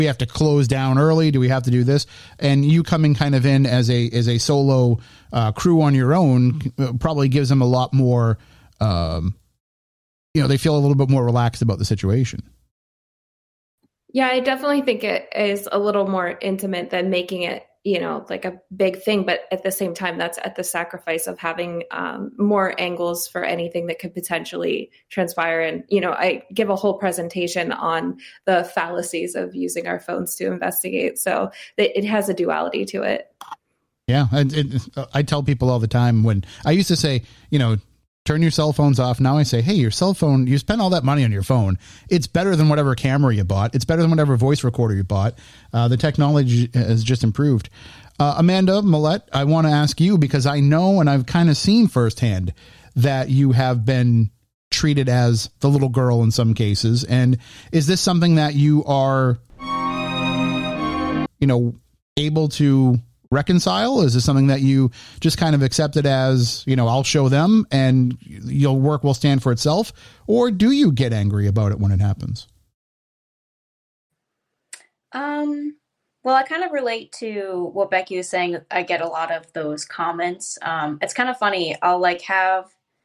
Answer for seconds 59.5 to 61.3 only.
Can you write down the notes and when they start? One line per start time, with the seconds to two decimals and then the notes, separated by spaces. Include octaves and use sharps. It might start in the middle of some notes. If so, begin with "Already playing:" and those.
59.61 C3 F3 C4 D#4 C#6
59.90 D#6
60.77 D#2 D#3 A3 C4 F4 C#6